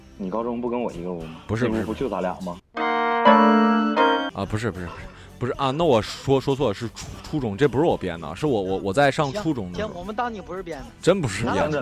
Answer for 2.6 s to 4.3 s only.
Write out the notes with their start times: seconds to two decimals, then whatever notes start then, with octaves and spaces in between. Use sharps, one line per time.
2.77 A#3 D#4 F#5 C6
3.25 A3 D4 C#5 D5 B5 E6 F#6
3.97 A#3 C4 C#4 D#4 A#4 G6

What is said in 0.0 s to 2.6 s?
你高中不跟我一个屋吗？不是不是不就咱俩吗？